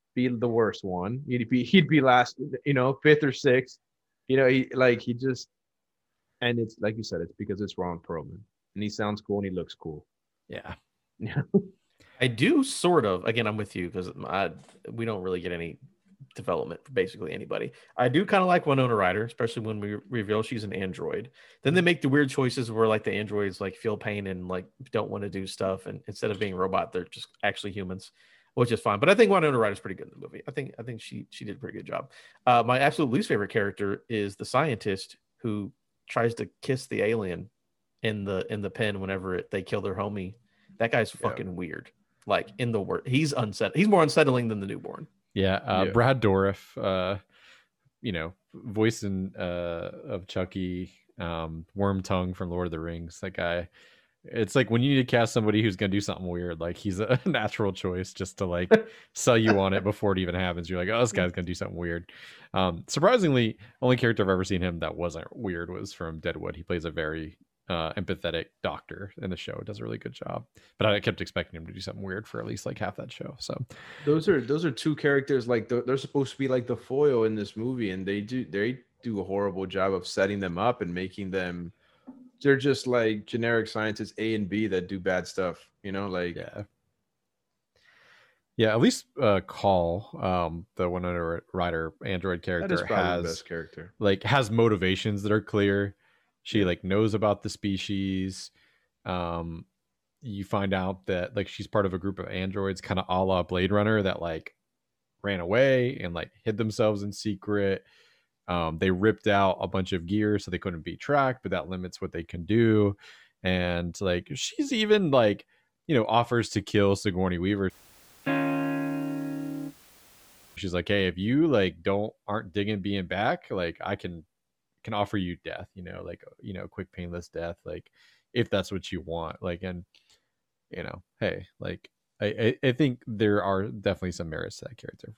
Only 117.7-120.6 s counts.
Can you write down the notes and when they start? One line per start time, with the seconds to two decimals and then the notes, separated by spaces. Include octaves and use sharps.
118.26 D#3 C#4 D#4 F4